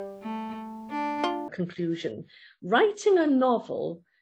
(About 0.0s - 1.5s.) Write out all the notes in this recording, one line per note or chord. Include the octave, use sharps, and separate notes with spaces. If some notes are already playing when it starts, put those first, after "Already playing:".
Already playing: G3
A3
D4
F4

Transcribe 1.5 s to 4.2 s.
conclusion. Writing a novel